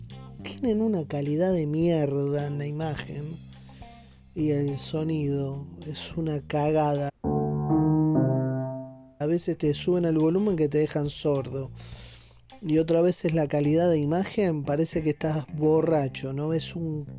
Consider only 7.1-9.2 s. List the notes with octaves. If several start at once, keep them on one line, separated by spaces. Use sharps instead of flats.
D2
D#3
C3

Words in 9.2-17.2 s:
A veces te suben el volumen que te dejan sordo y otra vez es la calidad de imagen, parece que estás borracho, no ves un